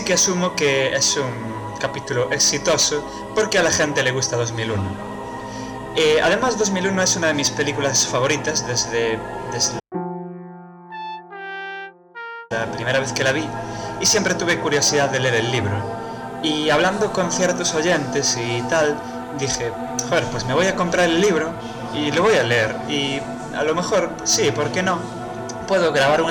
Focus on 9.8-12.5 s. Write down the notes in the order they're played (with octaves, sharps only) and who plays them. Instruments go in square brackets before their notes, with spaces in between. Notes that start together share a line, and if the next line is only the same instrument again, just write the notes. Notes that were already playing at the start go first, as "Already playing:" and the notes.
[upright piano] F3 F#4
[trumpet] A5
G4
A#4